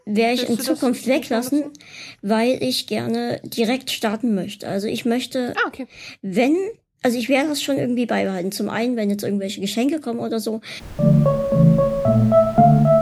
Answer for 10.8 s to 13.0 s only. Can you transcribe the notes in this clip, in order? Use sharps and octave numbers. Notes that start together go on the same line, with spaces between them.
D3 F3 A3 D5
C#5
C#3 E3 A3 C#5
C#5
A#2 A3 E5
E5
D3 A3 F5
E5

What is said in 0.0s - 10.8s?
werde ich Willst in Zukunft weglassen, weil ich gerne direkt starten möchte. Also ich möchte Ah, okay. wenn, also ich werde das schon irgendwie beibehalten. Zum einen, wenn jetzt irgendwelche Geschenke kommen oder so,